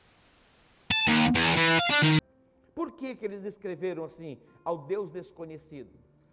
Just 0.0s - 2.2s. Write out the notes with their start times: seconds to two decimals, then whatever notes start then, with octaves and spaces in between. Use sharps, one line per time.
0.91 A5
1.08 D#2
1.35 E2
1.57 E3
1.79 F5
1.90 D4
2.03 D#3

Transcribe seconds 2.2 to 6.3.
Por que, que eles escreveram assim, ao Deus desconhecido?